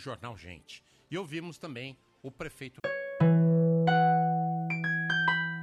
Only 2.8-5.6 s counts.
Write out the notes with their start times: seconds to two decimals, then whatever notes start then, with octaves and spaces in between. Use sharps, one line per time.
2.84 C#5
3.20 E3
3.87 F#5
4.70 D7
4.84 G#6
5.10 G6
5.27 B5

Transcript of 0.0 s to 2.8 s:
jornal Gente. E ouvimos também o prefeito